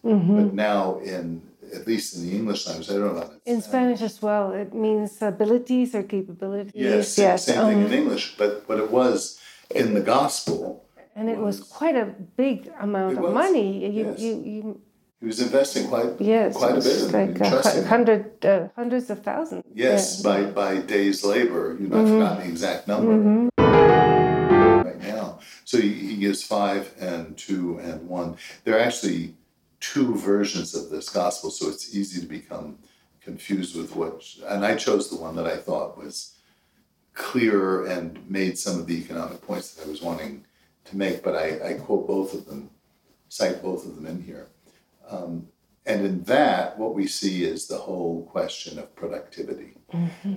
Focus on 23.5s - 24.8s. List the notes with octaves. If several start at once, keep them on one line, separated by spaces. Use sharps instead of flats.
E2 C3 D#3 G3 A4 B4
G#4 A#4
F#4 G#4
G2 E3 G3 F4 G4
A4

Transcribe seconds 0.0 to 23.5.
Mm-hmm. But now, in at least in the English language, I don't know. In Spanish as well, it means abilities or capabilities. Yes, yes. same um, thing in um, English, but but it was in the gospel. And it was, was quite a big amount of money. You, yes. you, you he was investing quite yes, quite a bit. Like a hundred, uh, hundreds of thousands. Yes, yeah. by by day's labor. You know, mm-hmm. I've forgotten the exact number mm-hmm.